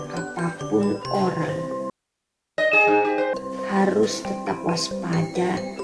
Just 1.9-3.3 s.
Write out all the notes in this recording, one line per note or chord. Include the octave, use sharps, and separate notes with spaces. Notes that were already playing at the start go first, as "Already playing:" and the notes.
D#5
G#4
G#2
G4
C5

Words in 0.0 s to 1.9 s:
apa pun orang